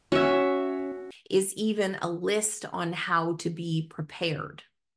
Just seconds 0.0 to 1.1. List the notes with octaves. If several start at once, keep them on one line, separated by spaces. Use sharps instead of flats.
C#4 F#4 C#5 E5